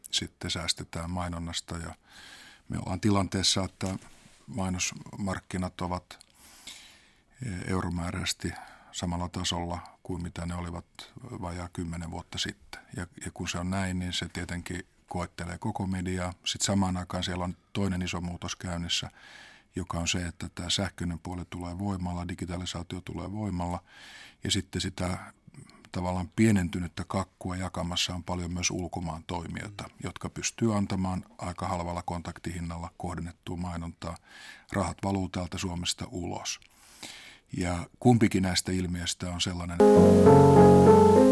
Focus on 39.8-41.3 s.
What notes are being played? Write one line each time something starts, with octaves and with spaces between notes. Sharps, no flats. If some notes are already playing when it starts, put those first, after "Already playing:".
Already playing: G#3 C4
F#1
C#3 A4
F#1 G#4
G#3 A4
C4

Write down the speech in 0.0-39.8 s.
sitten säästetään mainonnasta ja me ollaan tilanteessa, että mainosmarkkinat ovat euromääräisesti samalla tasolla kuin mitä ne olivat vajaa kymmenen vuotta sitten. Ja, ja kun se on näin, niin se tietenkin koettelee koko mediaa. Sitten samaan aikaan siellä on toinen iso muutos käynnissä, joka on se, että tämä sähköinen puoli tulee voimalla, digitalisaatio tulee voimalla ja sitten sitä tavallaan pienentynyttä kakkua jakamassa on paljon myös ulkomaan toimijoita, jotka pystyy antamaan aika halvalla kontaktihinnalla kohdennettua mainontaa. Rahat valuu täältä Suomesta ulos– ja kumpikin näistä ilmiöistä on sellainen,